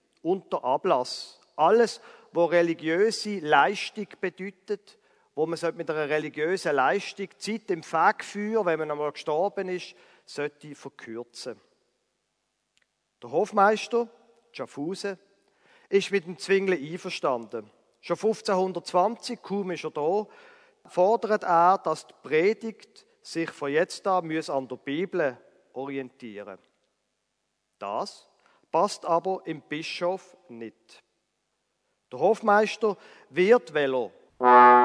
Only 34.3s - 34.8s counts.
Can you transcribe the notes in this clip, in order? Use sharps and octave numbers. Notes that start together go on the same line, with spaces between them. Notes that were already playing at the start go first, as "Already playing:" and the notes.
B2